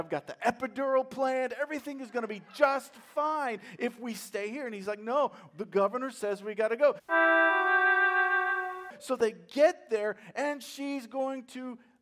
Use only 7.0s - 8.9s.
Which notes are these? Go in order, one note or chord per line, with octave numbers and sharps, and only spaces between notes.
E4 G4
F#4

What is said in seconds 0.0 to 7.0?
I've got the epidural planned. Everything is going to be just fine if we stay here. And he's like, no, the governor says we got to go.